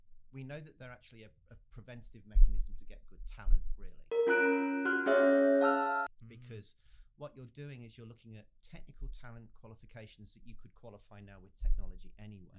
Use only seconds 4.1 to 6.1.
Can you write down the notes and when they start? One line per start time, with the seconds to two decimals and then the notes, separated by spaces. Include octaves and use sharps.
4.12 A#4
4.27 C#4 F4 A#5 F#6 D7
4.85 F#4 F6 F#6
5.06 C#4 G#4 C#5 E5 F#6
5.61 F5 A5 E6 F6